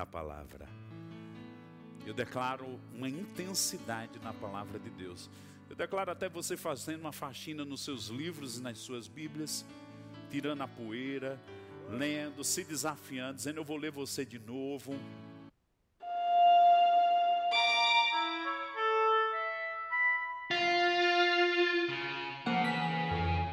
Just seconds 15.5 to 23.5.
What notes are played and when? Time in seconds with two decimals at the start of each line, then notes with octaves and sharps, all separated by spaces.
16.06 F5
17.52 A#5 D6
18.13 E4
18.45 C#5
18.76 A4
19.33 E5
19.91 B5
20.51 F4
21.89 C#3
22.46 C#3 F3 A#3 F#5
22.64 E3 B6
23.11 F2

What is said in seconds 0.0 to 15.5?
palavra. Eu declaro uma intensidade na palavra de Deus. Eu declaro até você fazendo uma faxina nos seus livros e nas suas Bíblias, tirando a poeira, lendo, se desafiando, dizendo: Eu vou ler você de novo.